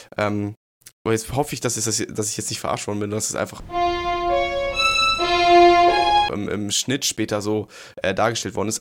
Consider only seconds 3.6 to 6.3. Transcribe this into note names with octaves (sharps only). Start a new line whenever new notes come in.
F4
C#5
E6
F4
G#5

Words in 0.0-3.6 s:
ähm, jetzt hoffe ich, dass, es, dass ich jetzt nicht verarscht worden bin, dass es einfach